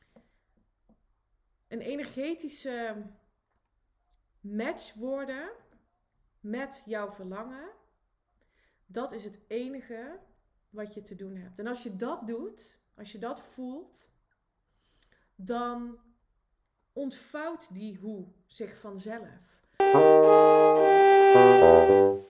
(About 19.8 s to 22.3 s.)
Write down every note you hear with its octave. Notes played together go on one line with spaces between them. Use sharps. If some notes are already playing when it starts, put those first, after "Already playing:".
Already playing: G4
C#3
D#3
G#4
G4
B2
E2
G2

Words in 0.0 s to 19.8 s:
Een energetische match worden met jouw verlangen, dat is het enige wat je te doen hebt. En als je dat doet, als je dat voelt, dan ontvouwt die hoe zich vanzelf.